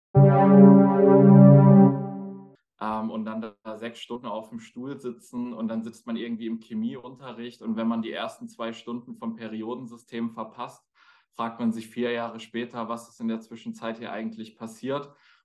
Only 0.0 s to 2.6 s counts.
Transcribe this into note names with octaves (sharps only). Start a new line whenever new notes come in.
C#3 G3